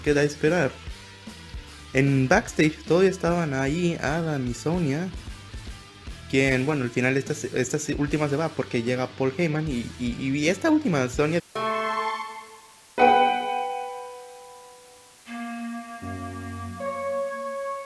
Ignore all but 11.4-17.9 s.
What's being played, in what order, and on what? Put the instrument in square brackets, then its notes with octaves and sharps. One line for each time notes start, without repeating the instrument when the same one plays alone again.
[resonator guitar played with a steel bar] A3 [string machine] A5 C6 C#6
[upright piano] B4 F#5 G5
[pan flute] A#3
[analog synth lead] F#2
C#5